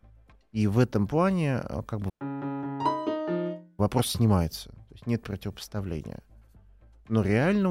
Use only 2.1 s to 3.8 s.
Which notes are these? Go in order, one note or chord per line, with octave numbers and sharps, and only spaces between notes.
C#3
C#3
C#3
A#5
D#4 B5
D#4
F3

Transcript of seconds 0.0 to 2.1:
И в этом плане э, как бы